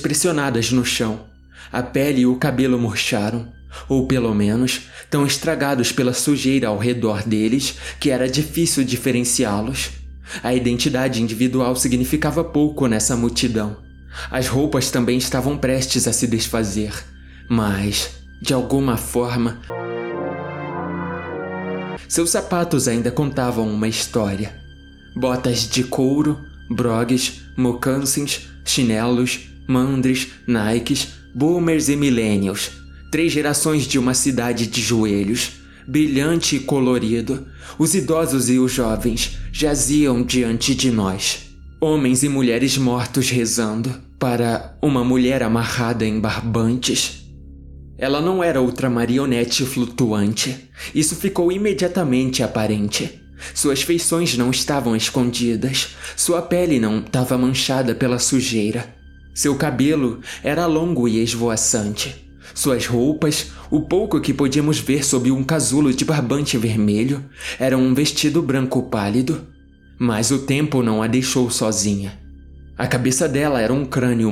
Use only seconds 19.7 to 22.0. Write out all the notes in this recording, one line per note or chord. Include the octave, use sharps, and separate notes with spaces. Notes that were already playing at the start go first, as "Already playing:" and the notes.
Already playing: A#2 F3 A#4
F#2 D3 F3 C5
F2 D3 F3 B4
F#2 D#3 F#3 A#4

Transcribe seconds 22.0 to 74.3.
seus sapatos ainda contavam uma história. Botas de couro, brogues, mocassins, chinelos, mandres, nikes, boomers e millennials. Três gerações de uma cidade de joelhos, brilhante e colorido. Os idosos e os jovens jaziam diante de nós. Homens e mulheres mortos rezando para uma mulher amarrada em barbantes. Ela não era outra marionete flutuante. Isso ficou imediatamente aparente. Suas feições não estavam escondidas, sua pele não estava manchada pela sujeira. Seu cabelo era longo e esvoaçante. Suas roupas, o pouco que podíamos ver sob um casulo de barbante vermelho, era um vestido branco pálido mas o tempo não a deixou sozinha. A cabeça dela era um crânio